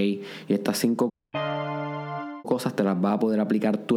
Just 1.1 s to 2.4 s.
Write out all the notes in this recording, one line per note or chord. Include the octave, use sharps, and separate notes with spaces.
D3 D4 D#5 F5 C6